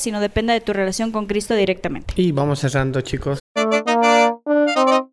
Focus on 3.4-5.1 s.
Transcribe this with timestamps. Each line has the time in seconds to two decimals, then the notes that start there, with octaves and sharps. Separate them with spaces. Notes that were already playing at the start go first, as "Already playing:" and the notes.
3.57 A3 D4 D5
3.71 D4 D5
3.87 A#3 D#4 D#5
4.01 D4 D5
4.47 D4
4.67 F5
4.76 C4 D#4 D#5
4.87 D5
4.91 D#4 D#5